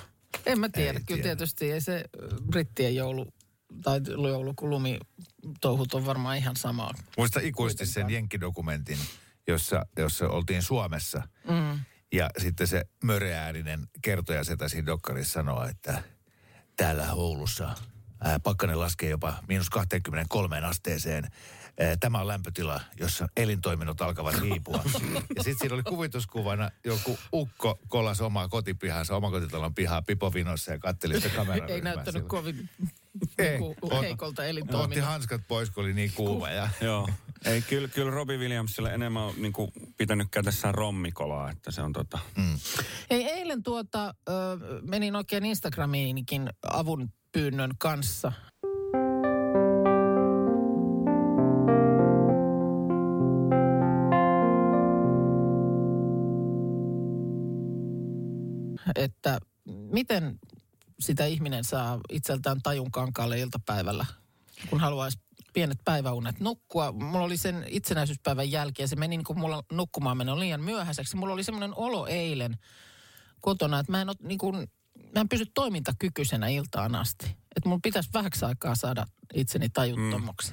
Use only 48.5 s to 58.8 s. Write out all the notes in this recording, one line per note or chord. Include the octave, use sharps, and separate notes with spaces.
G4
C4
D5
G3
G4
C4
A#3
F3
D4
C3
A#3
F3
C4
F3
F4
C3
C4
F3
F4
A#3
D5
C3